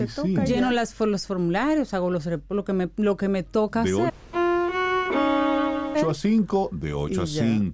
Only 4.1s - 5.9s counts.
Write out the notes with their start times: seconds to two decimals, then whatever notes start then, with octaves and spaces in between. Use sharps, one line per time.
4.33 F4
4.71 F#4
5.12 C#4 D#4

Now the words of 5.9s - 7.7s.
De 8 a 5, de 8 a 5.